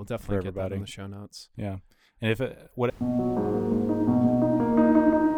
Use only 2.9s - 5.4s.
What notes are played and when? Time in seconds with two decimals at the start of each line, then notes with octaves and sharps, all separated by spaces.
3.01 B2
3.19 F#3
3.37 G#2
3.54 A#3
3.72 G#2
3.89 D#4
4.07 B2
4.24 B2
4.42 D#4
4.60 A#3
4.77 D#4
4.95 D#4
5.13 D#4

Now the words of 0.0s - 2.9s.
definitely get that in the show notes. Yeah. And if it, what